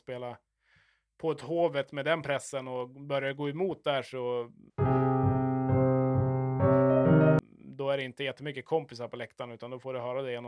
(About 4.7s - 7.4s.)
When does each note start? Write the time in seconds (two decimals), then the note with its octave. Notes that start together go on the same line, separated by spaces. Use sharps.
4.78 C3 G#4
4.85 G4
4.93 G#4
5.23 C3
5.69 C3 C5
6.15 C3
6.60 C3 C#5
6.90 D#5
7.05 D#3
7.21 D#5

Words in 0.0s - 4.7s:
spela på ett Hovet med den pressen och börjar gå emot där så